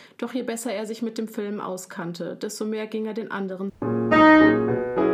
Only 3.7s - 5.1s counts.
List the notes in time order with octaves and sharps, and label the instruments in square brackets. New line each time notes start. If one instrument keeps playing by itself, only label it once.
[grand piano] A#2 F#3 C#4 G#4
[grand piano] B1 [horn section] D#4
[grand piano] A#2 F#3 C#4 G#4
B2
F#3 C#4 E4 G#4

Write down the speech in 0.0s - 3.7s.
Doch je besser er sich mit dem Film auskannte, desto mehr ging er den anderen